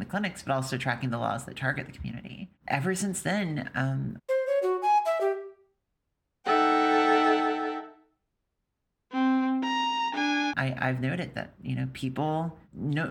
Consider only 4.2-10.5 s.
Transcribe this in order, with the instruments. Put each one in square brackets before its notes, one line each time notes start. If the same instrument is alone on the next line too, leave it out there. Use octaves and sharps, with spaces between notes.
[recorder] C5
C#5
F#4
G#5
E5
G4
[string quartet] D#4 A4 E5 F#5 G5
[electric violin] C4
A#5
D4 G#5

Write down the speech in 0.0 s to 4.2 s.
the clinics, but also tracking the laws that target the community. Ever since then, um,